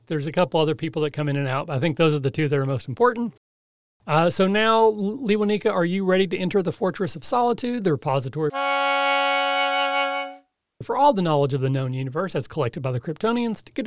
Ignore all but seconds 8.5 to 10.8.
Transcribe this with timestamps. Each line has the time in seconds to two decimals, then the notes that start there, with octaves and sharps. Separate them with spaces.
8.53 C#4 F#5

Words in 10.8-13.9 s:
for all the knowledge of the known universe as collected by the Kryptonians, to get